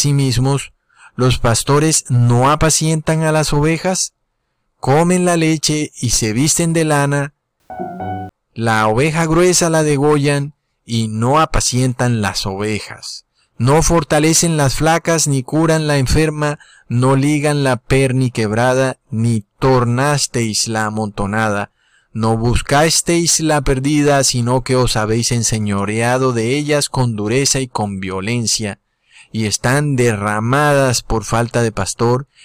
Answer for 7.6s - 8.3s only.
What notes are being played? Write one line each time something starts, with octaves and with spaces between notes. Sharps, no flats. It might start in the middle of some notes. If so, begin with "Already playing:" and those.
F#5
F#3 F5
G2 F#5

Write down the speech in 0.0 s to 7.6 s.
sí mismos, los pastores no apacientan a las ovejas, comen la leche y se visten de lana,